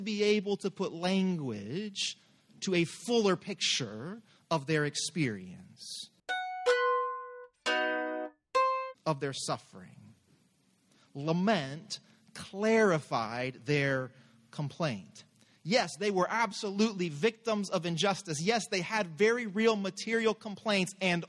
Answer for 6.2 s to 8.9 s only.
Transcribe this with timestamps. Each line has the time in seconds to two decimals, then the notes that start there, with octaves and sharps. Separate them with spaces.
6.29 F#5
6.66 B4 C6 F6 F#6
7.66 B3 D#4 F#4 D#5
8.55 C5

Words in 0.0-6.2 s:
be able to put language to a fuller picture of their experience,